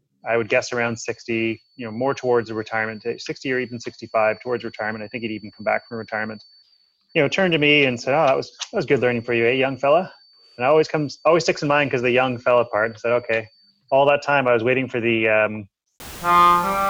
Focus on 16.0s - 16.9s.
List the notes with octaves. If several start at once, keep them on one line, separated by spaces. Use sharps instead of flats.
F3
G3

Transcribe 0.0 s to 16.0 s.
I would guess around 60, you know, more towards a retirement, 60 or even 65 towards retirement. I think he'd even come back from retirement. You know, turned to me and said, "Oh, that was that was good learning for you, eh, young fella." And I always comes always sticks in mind because the young fella part. I said, "Okay." All that time, I was waiting for the um,